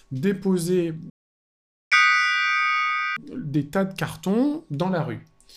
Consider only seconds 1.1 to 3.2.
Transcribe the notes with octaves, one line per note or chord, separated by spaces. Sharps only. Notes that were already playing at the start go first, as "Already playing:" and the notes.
D#6 F#6 G6 B6 C#7 D7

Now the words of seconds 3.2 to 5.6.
des tas de cartons dans la rue.